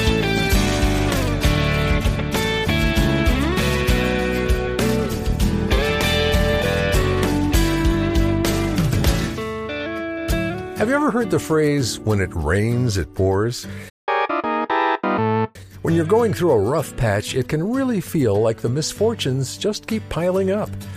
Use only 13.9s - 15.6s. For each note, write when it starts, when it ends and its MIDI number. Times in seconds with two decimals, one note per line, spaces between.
14.08 14.25 67
14.08 14.25 68
14.08 14.25 70
14.08 14.25 73
14.08 14.25 74
14.08 14.25 80
14.29 14.40 62
14.29 14.40 64
14.29 14.40 65
14.29 14.40 75
14.44 14.64 58
14.44 14.64 63
14.44 14.64 68
14.70 14.95 64
14.70 14.95 67
14.70 14.95 68
14.70 14.95 71
14.70 14.95 81
14.70 14.95 82
15.03 15.17 55
15.03 15.17 59
15.03 15.17 63
15.03 15.17 65
15.18 15.45 45
15.18 15.45 57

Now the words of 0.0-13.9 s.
Have you ever heard the phrase, when it rains, it pours?